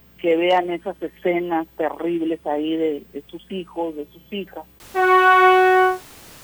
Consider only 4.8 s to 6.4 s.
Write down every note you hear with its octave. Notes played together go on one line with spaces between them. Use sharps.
F#4